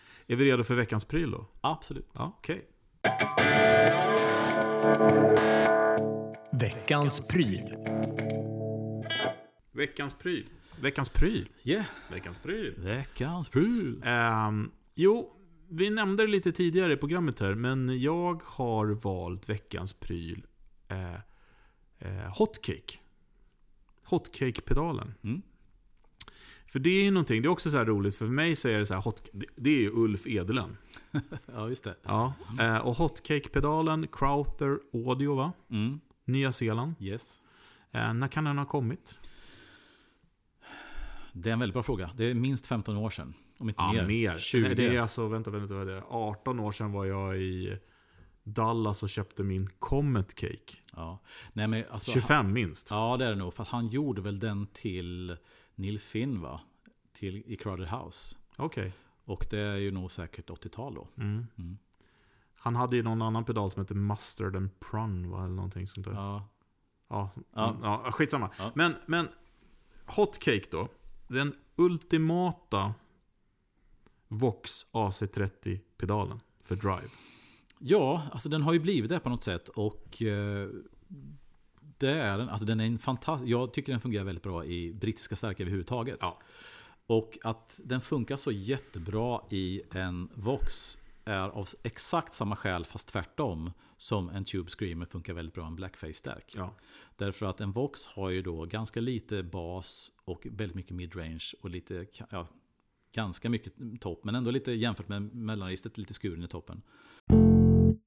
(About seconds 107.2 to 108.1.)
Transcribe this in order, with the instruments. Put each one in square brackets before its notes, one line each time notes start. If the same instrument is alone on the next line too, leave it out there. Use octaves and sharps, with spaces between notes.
[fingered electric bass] F1 A3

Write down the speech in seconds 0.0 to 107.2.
Är vi redo för veckans pryl då? Absolut. Ja, okej. Veckans pryl. Veckans pryl. Veckans pryl. Yeah. Veckans pryl. Veckans pryl. Ehm, jo, vi nämnde det lite tidigare i programmet här, men jag har valt veckans pryl eh, eh, Hotcake. Hotcake-pedalen. Mm. För det är ju någonting, det är också så här roligt, för mig så är det så här, hot, det, är ju Ulf Edelön. Ja, just det. Ja, eh, och Hotcake-pedalen, Crowther Audio va? Mm. Nya Zeeland. Yes. Eh, när kan den ha kommit? Det är en väldigt bra fråga. Det är minst 15 år sedan. Om inte Ja, mer. mer. 20. Nej, det är alltså, vänta, vänta, det? 18 år sedan var jag i Dallas och köpte min Comet Cake. Ja. Nej, men alltså, 25 minst. Ja, det är det nog. För han gjorde väl den till Neil Finn, va? Till, I Crowded House. Okej. Och det är ju nog säkert 80-tal då. Mm. Mm. Han hade ju någon annan pedal som heter Mustard and Prun, va? Eller någonting sånt där. Ja, Ja, som- Ja. ja. ja skitsamma. Ja. Men, men Hot Cake då. Den ultimata Vox AC30-pedalen för drive. ja alltså den har ju blivit det på något sätt. Och eh, Det är den. Alltså den är en fantastisk, jag tycker den fungerar väldigt bra i brittiska stärkare överhuvudtaget. Ja. Och att den funkar så jättebra i en Vox är av exakt samma skäl, fast tvärtom, som en Tube Screamer funkar väldigt bra i en Blackface-stärk. Ja. Därför att en Vox har ju då ganska lite bas och väldigt mycket midrange och lite, ja, ganska mycket topp, men ändå lite jämfört med mellanregistret, lite skuren i toppen.